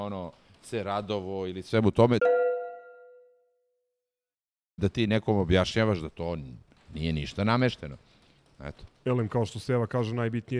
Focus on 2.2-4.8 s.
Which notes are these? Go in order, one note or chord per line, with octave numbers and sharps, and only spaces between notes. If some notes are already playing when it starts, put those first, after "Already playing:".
B4 F5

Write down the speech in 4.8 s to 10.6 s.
da ti nekom objašnjavaš da to nije ništa namešteno. Eto. Elem, kao što Seva kaže, najbitnije